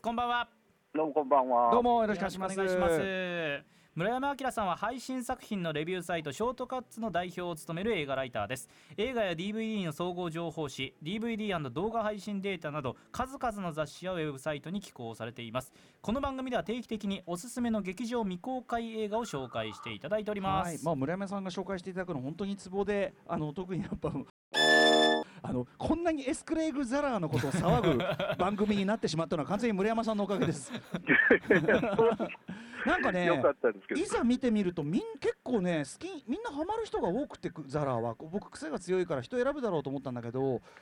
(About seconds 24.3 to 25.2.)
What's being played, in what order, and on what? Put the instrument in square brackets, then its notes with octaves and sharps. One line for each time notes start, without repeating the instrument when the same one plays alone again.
[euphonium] D#2 [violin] A6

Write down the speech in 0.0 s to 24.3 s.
こんばんは。どうもこんばんは。どうもよろしくお願いします。村山明さんは配信作品のレビューサイトショートカッツの代表を務める映画ライターです 映画や DVD の総合情報誌 DVD& 動画配信データなど数々の雑誌やウェブサイトに寄稿されていますこの番組では定期的におすすめの劇場未公開映画を紹介していただいております、はい、まあ、村山さんが紹介していただくの本当にツボであの特にやっぱ